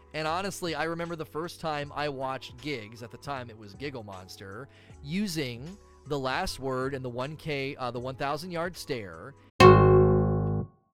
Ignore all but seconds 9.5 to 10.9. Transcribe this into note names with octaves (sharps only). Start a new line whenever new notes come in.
G#1 F#4 C5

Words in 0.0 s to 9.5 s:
And honestly, I remember the first time I watched Gigs, at the time it was Giggle Monster, using the last word and the 1K, uh, the 1,000 yard stare,